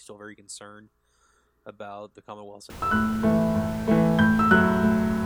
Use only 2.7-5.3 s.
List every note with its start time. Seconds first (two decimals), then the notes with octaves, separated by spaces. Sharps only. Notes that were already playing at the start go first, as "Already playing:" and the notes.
2.82 E6
2.91 A2 F#6
3.23 E3 A3
3.55 A2
3.87 E3 A3
4.19 A2 G6
4.39 E6
4.51 F#3 A3 F#6
4.83 A2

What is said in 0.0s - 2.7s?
still very concerned about the Commonwealth's